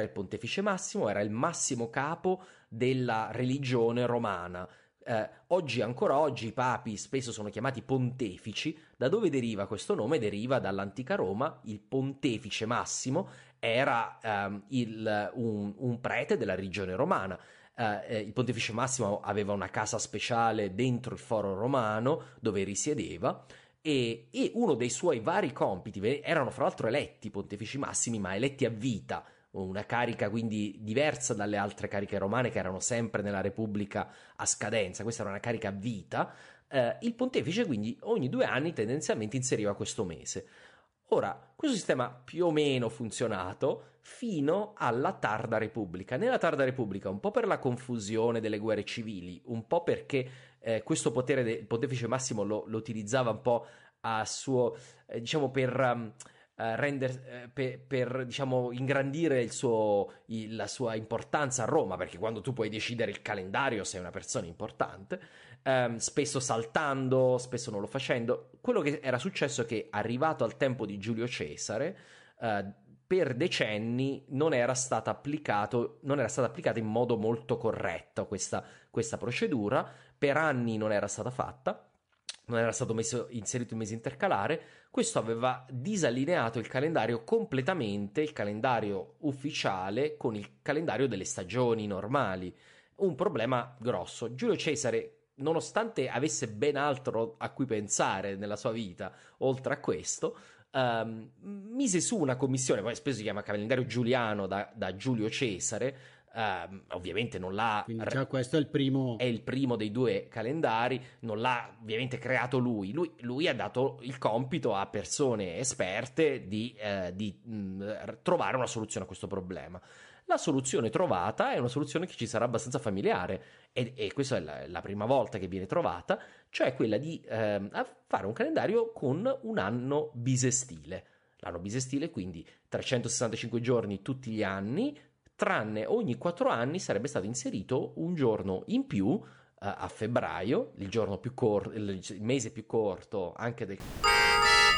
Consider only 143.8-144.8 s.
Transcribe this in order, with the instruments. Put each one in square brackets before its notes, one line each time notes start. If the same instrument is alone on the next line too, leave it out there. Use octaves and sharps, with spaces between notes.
[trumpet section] A#3 G4 C5 [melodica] G#4 A#4 [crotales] D#6 C#7
[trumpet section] D5 E5 [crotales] D#6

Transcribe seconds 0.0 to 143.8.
il pontefice massimo? Era il massimo capo della religione romana eh, oggi, ancora oggi, i papi spesso sono chiamati pontefici. Da dove deriva questo nome? Deriva dall'antica Roma. Il pontefice massimo era ehm, il, un, un, prete della regione romana. Eh, il pontefice massimo aveva una casa speciale dentro il foro romano dove risiedeva. E, e uno dei suoi vari compiti erano fra l'altro eletti pontefici massimi, ma eletti a vita. Una carica quindi diversa dalle altre cariche romane che erano sempre nella Repubblica a scadenza, questa era una carica a vita, eh, il pontefice quindi ogni due anni tendenzialmente inseriva questo mese. Ora, questo sistema più o meno funzionato fino alla tarda Repubblica. Nella tarda Repubblica, un po' per la confusione delle guerre civili, un po' perché eh, questo potere del pontefice Massimo lo, lo, utilizzava un po' a suo, eh, diciamo, per... Um, eh, render, eh, per, per, diciamo, ingrandire il suo, il, la sua importanza a Roma, perché quando tu puoi decidere il calendario sei una persona importante, ehm, spesso saltando, spesso non lo facendo. Quello che era successo è che arrivato al tempo di Giulio Cesare, eh, per decenni non era stata applicata in modo molto corretto questa, questa procedura, per anni non era stata fatta non era stato messo, inserito il mese intercalare, questo aveva disallineato il calendario completamente, il calendario ufficiale con il calendario delle stagioni normali. Un problema grosso. Giulio Cesare, nonostante avesse ben altro a cui pensare nella sua vita, oltre a questo, um, mise su una commissione, poi spesso si chiama calendario giuliano da, da Giulio Cesare, Uh, ovviamente non l'ha. Quindi già questo è il primo. È il primo dei due calendari, non l'ha ovviamente creato lui. Lui, lui ha dato il compito a persone esperte di, uh, di mh, trovare una soluzione a questo problema. La soluzione trovata è una soluzione che ci sarà abbastanza familiare e, e questa è la, la, prima volta che viene trovata, cioè quella di uh, fare un calendario con un anno bisestile. L'anno bisestile, quindi 365 giorni tutti gli anni, tranne ogni quattro anni sarebbe stato inserito un giorno in più a febbraio, il corto, il mese più corto anche del